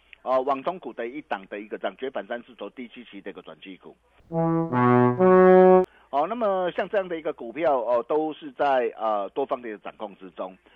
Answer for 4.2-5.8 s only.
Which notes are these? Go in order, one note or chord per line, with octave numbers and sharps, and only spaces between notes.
E3
B2
F#3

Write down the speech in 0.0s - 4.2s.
哦，网通股的一档的一个涨绝板三四头第七期的一个转机股，